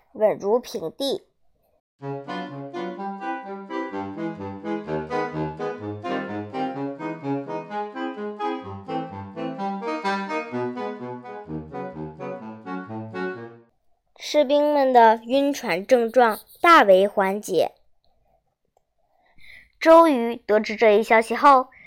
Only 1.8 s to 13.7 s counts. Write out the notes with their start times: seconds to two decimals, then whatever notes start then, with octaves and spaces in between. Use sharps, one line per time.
2.02 C#3
2.27 F#3 B3 D4 F4
2.50 C#3
2.74 F#3 B3 D4 F4
2.97 G3
3.20 C4 E4 G4 B4
3.44 G3
3.68 C4 E4 G4 B4
3.91 G2
4.15 E3 G#3
4.39 G2
4.62 E3 G#3
4.86 D#2
5.10 D#3 G#3 B3
5.33 D#2
5.56 D#3 G#3 B3
5.80 G#2
6.04 D#3 G3 C4 F4
6.27 G#2
6.51 D#3 G3 C4 F4
6.75 C#3
6.99 E3 G#3 B3 D#4
7.22 C#3
7.45 E3 G#3 B3 D#4
7.69 G#3
7.93 C4 E4 G#4
8.16 G#3
8.39 C4 E4 G#4
8.63 G2
8.87 E3 A3 C4
9.11 G2
9.34 E3 A3 C4
9.58 G3
9.82 A#3 D#4
10.05 G3
10.28 A#3 D#4
10.52 B2
10.75 G#3 B3
10.99 B2
11.23 G#3 B3
11.47 D#2
11.70 C#3 F#3 B3
11.94 D#2
12.17 C#3 F#3 B3
12.41 A2
12.65 F#3 A3 C#4 F#4
12.88 A2
13.12 F#3 A3 C#4 F#4
13.35 A#2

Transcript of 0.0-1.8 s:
稳如平地。